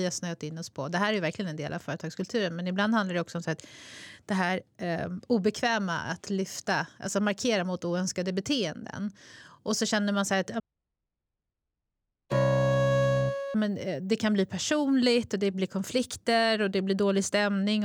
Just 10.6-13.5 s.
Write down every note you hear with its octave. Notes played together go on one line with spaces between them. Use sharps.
C2 C#5